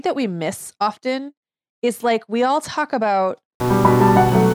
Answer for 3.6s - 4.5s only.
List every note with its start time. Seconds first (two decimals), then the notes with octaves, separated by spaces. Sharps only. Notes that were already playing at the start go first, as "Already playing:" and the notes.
Already playing: B2
3.70 G3
3.85 B2 B5
4.00 G3 A5
4.16 B2 F#5
4.32 F#3 A3